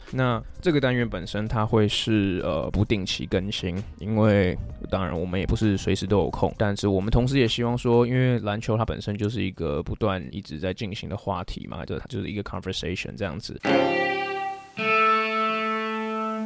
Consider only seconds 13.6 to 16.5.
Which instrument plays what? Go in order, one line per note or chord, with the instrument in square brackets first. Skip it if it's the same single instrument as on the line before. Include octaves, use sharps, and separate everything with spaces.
[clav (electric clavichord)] G#2 C#3 F3 [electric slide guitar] G4
[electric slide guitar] A3